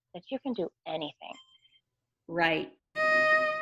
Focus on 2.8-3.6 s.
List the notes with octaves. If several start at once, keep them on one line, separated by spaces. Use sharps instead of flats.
D#5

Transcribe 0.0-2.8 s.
that you can do anything. Right.